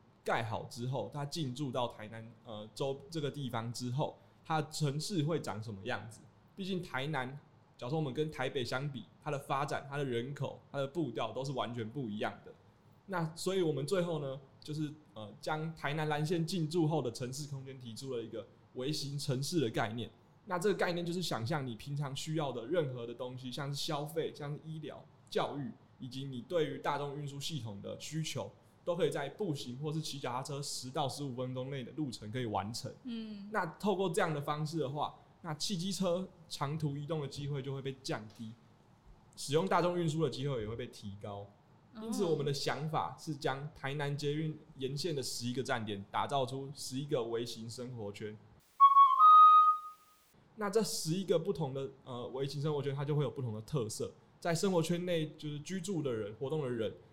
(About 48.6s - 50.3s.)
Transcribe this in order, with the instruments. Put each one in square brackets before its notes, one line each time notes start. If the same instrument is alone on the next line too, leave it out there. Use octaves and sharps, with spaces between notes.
[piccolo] C#6
C#6
C6
D#6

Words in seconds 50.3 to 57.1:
那这十一个不同的呃微型生活圈，它就会有不同的特色，在生活圈内就是居住的人、活动的人。